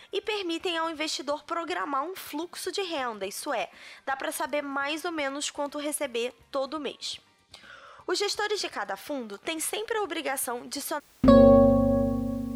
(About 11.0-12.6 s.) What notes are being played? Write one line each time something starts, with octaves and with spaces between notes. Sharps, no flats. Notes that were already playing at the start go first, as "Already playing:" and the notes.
G1 A#3 C4 C#5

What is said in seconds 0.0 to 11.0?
e permitem ao investidor programar um fluxo de renda, isso é, dá para saber mais ou menos quanto receber todo mês. Os gestores de cada fundo têm sempre a obrigação de,